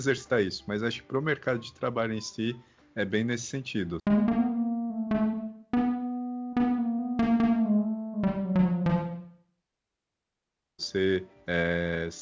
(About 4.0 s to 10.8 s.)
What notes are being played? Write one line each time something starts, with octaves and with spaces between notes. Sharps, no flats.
G#3
A#3
A#3
B3
A#3
A3
A3
B3
B3
A#3
B3
A#3
A#3
A3
G#3
A3
G#3
G3
F#3
F#3
F3
F3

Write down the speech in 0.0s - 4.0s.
exercitar isso. Mas acho que para o mercado de trabalho em si é bem nesse sentido.